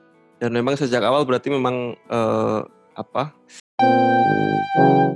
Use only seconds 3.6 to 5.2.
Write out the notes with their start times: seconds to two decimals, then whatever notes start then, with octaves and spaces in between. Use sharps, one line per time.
3.79 A#2 B3 C4 G5
4.24 G#1 D3
4.76 C#3 E3 F#3